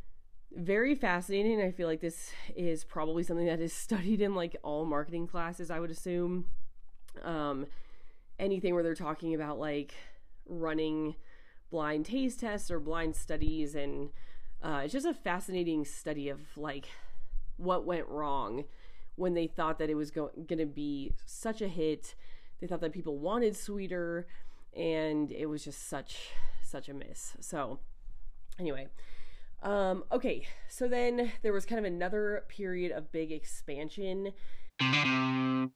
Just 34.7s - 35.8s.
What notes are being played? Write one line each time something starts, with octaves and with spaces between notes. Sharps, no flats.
C3
D3
C3